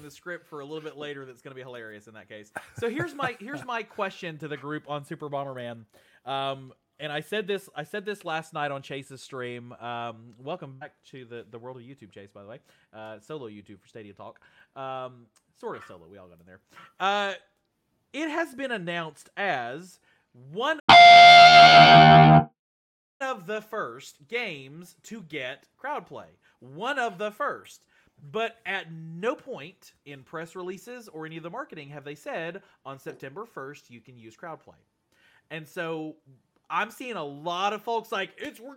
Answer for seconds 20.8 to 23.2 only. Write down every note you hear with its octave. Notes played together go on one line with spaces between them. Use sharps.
D#2 F5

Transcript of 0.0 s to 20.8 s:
the script for a little bit later that's going to be hilarious in that case. So here's my here's my question to the group on Super Bomberman. Um and I said this I said this last night on Chase's stream. Um welcome back to the the world of YouTube Chase by the way. Uh solo YouTube for Stadium Talk. Um sort of solo, we all got in there. Uh it has been announced as one